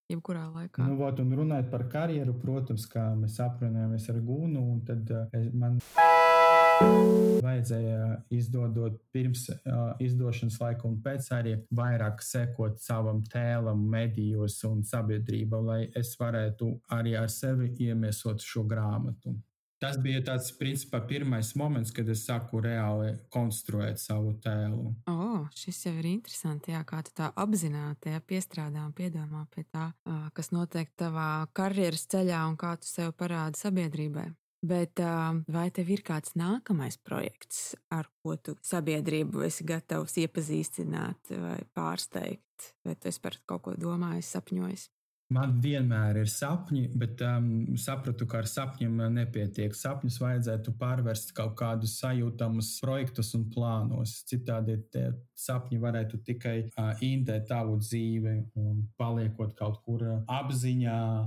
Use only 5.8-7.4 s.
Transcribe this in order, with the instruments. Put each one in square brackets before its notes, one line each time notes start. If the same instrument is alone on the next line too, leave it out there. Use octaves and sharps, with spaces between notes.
[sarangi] B4 [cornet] E5 [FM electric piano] G#5
[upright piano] F#3 A3